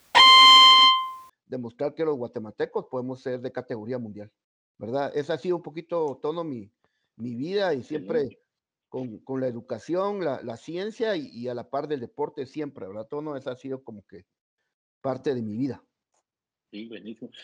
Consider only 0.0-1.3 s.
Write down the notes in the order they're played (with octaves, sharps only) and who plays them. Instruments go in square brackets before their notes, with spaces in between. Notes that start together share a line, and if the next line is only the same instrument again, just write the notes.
[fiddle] C6